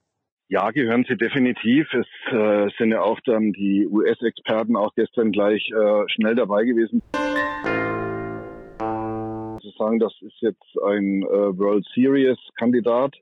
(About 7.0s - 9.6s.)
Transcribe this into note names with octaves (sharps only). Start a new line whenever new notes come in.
D4 C5
A6 A#6
A1 F4
A2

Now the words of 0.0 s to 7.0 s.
Ja, gehören sie definitiv. Es äh, sind ja auch dann die US-Experten auch gestern gleich äh, schnell dabei gewesen